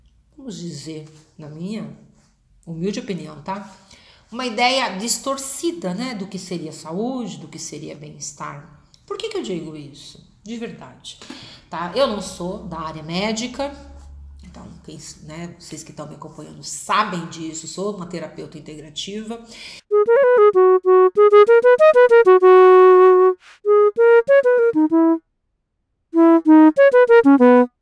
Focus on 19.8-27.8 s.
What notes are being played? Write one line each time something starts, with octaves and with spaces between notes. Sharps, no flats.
G#4
A#4
C#5
B4
G#4
F#4
F#4
G#4
G#4
A#4
B4
D#5
B4
A#4
F#4
F#4
G#4
A#4
C#5
B4
A#4
D#4
E4
E4
D#4
C#5
B4
A#4
C#4
B3